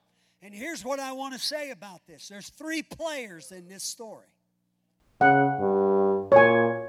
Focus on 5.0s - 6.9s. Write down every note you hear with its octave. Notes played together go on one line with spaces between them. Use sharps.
C#3 F#5
G2
A#2 C#5 G#5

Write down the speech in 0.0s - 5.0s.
And here's what I want to say about this there's three players in this story.